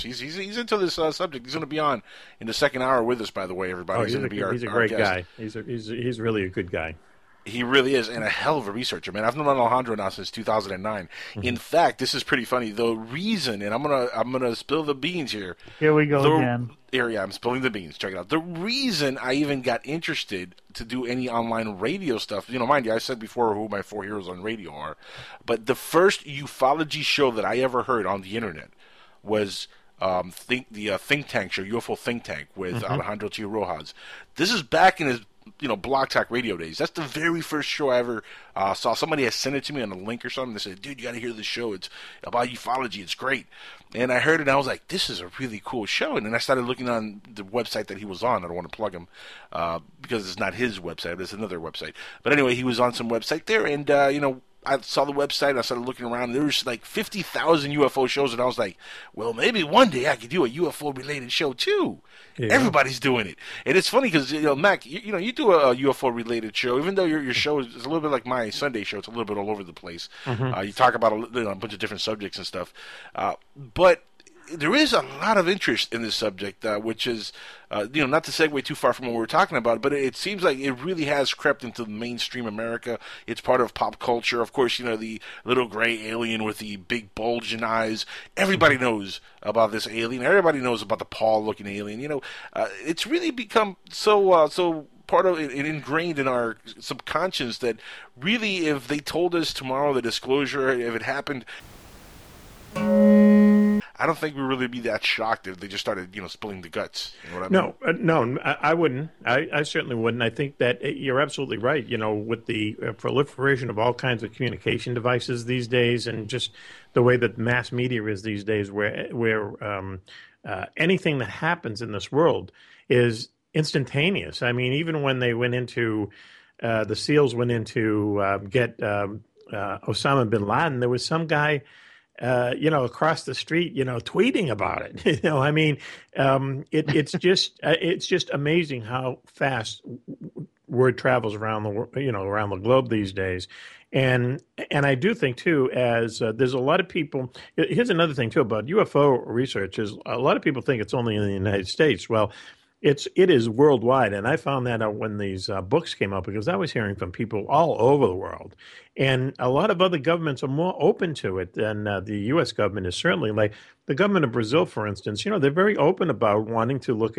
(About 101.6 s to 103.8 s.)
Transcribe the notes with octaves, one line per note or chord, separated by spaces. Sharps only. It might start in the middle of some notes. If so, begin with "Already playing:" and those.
F#3 G#3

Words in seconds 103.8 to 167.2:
i don't think we'd really be that shocked if they just started you know spilling the guts you know what i mean No, uh, no, I, I wouldn't. I, I certainly wouldn't. I think that uh, you're absolutely right. You know, with the uh, proliferation of all kinds of communication devices these days, and just the way that mass media is these days, where where um, uh, anything that happens in this world is instantaneous. I mean, even when they went into uh, the SEALs went in to uh, get um, uh, Osama bin Laden, there was some guy uh, you know, across the street, you know, tweeting about it. you know, I mean, um, it, it's just uh, it's just amazing how fast word travels around the you know around the globe these days. And and I do think too, as uh, there's a lot of people. Here's another thing too about UFO research is a lot of people think it's only in the United States. Well. It's it is worldwide, and I found that out when these uh, books came out because I was hearing from people all over the world, and a lot of other governments are more open to it than uh, the U.S. government is. Certainly, like the government of Brazil, for instance, you know they're very open about wanting to look